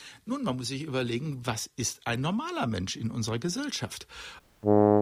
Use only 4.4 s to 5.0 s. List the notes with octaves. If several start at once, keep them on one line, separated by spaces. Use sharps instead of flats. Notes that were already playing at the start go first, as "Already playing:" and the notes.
G#2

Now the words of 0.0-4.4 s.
Nun, man muss sich überlegen, was ist ein normaler Mensch in unserer Gesellschaft?